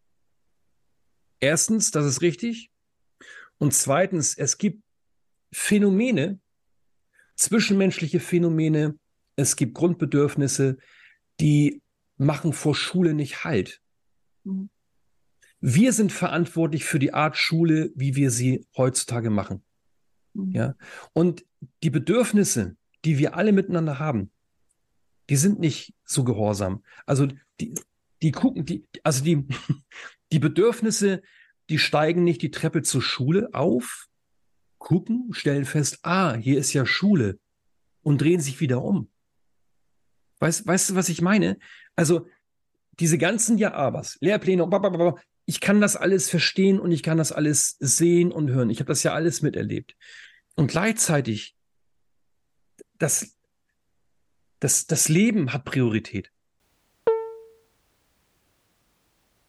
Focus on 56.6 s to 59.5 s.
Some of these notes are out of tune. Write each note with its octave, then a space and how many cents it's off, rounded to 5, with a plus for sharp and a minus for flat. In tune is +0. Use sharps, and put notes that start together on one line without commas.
A4 +35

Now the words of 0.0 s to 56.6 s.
Erstens, das ist richtig. Und zweitens, es gibt Phänomene, zwischenmenschliche Phänomene, es gibt Grundbedürfnisse, die machen vor Schule nicht Halt. Mhm. Wir sind verantwortlich für die Art Schule, wie wir sie heutzutage machen. Mhm. Ja. Und die Bedürfnisse, die wir alle miteinander haben, die sind nicht so gehorsam. Also die, die gucken, die, also die, die Bedürfnisse, die steigen nicht die Treppe zur Schule auf, gucken, stellen fest, ah, hier ist ja Schule und drehen sich wieder um. Weißt, weißt du, was ich meine? Also diese ganzen Ja-Abers, Lehrpläne, blablabla, ich kann das alles verstehen und ich kann das alles sehen und hören. Ich habe das ja alles miterlebt. Und gleichzeitig, das, das, das Leben hat Priorität.